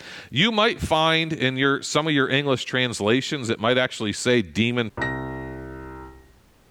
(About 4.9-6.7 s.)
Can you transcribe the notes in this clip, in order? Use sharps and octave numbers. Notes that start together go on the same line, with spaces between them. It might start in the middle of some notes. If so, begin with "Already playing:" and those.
C2 A#6